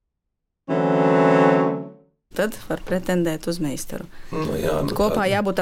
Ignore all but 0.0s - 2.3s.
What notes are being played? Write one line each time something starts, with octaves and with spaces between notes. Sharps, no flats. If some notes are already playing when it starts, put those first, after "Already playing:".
D3 E3 F#3 A3 C4 C#4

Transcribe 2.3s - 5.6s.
tad var pretendēt uz meistaru. Nu, jā, nu, Kopā tā. jābūt